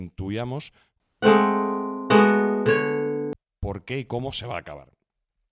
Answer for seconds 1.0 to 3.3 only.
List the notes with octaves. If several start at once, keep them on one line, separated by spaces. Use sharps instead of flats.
G#3 A3 C4 F#5
G#3 A3 B3 F#4
D3 C#5